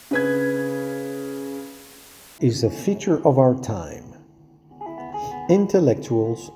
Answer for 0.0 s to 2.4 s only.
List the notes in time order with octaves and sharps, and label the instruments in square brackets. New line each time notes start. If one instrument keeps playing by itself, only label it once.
[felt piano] C#3 B4 G#6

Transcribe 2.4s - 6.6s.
is a feature of our time. Intellectuals,